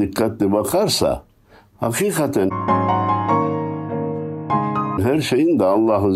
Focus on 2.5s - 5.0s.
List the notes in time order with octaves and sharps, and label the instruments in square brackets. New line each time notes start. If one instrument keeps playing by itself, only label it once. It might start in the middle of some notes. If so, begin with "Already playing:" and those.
Already playing: [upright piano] G#2 F#3 C#4 A#5 C6 C#6
G#2 F#3 C#4 G#5 C6
F#5 A#5
G#5 C6
D#3 A#3 C#4 A#5 C#6
D#3 A#3 C#4
C#3 G#3 D#4 G#5 C6
D#6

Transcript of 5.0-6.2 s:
her şeyin de Allah'ı